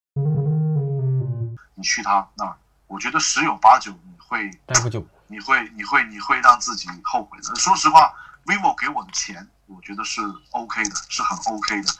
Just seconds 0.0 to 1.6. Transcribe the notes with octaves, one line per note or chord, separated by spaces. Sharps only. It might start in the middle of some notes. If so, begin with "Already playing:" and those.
C#3
D#3
C#3
D#3
C#3
C3
A#2